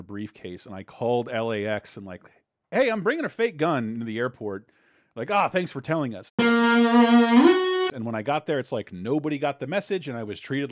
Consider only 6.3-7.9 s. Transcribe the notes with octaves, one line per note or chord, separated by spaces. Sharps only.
A#3
F#4